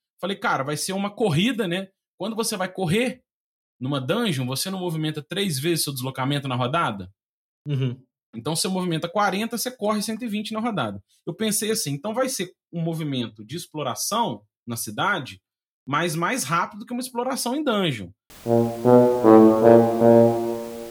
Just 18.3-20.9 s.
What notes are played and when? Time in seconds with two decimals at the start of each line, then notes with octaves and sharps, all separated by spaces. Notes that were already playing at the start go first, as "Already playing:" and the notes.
18.47 A#2
18.85 B2
19.24 A2
19.62 A#2
20.01 A#2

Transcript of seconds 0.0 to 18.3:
Falei, cara, vai ser uma corrida, né? Quando você vai correr numa dungeon, você não movimenta três vezes seu deslocamento na rodada? Uhum. Então você movimenta 40, você corre 120 na rodada. Eu pensei assim, então vai ser um movimento de exploração na cidade, mas mais rápido que uma exploração em dungeon.